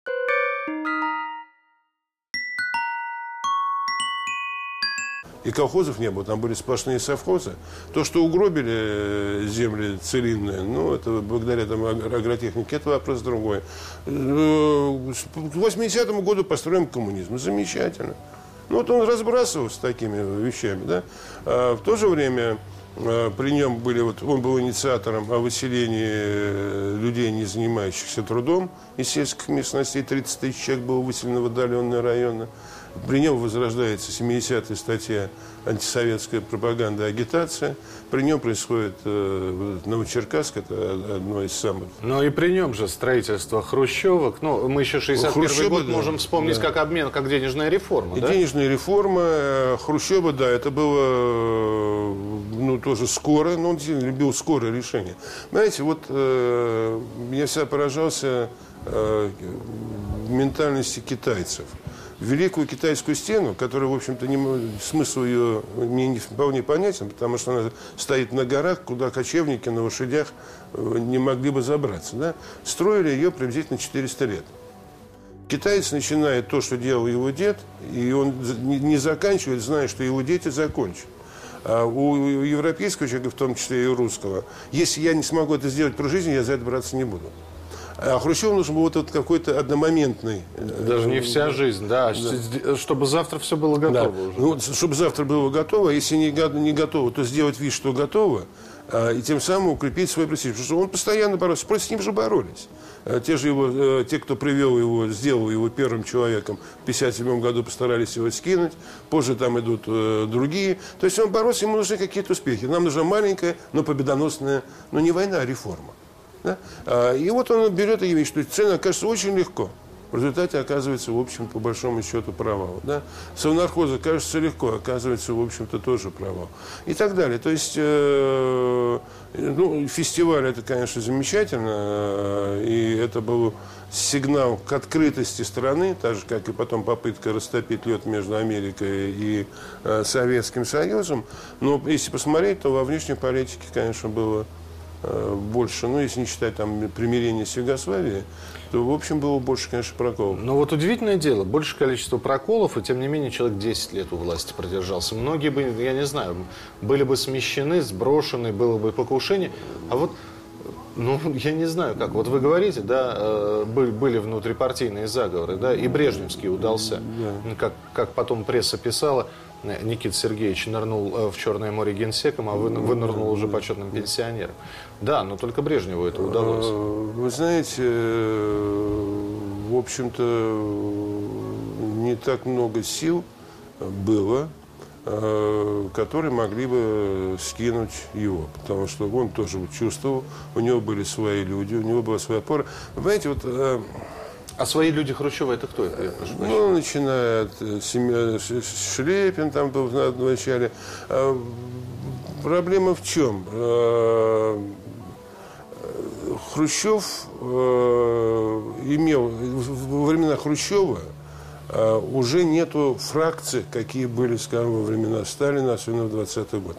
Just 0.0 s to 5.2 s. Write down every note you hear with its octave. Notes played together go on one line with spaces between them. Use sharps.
B4 C5 F#6
C#5 D6 G6 A6 C#7 D7
D#4
D#6 F6 B6
A#5
B6
F#6
A#5
C#6
B6
F#7
D#7
G#6
E7